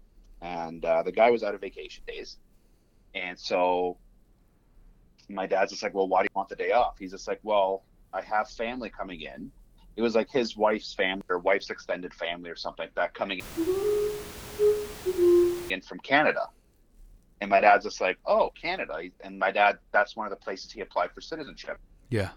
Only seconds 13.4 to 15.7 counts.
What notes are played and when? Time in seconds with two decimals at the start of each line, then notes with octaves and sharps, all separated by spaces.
13.56 E4
13.66 F#4
13.74 G4
13.82 G#4
14.58 G#4
15.05 F#4
15.15 F4